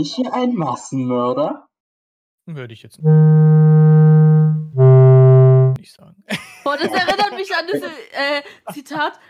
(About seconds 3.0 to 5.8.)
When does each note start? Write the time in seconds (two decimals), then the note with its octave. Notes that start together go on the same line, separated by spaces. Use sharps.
3.02 D#3
4.75 C3